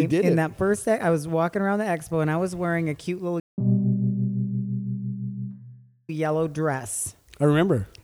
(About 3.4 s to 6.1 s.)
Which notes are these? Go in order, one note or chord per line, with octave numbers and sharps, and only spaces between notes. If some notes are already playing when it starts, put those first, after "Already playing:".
B2 G3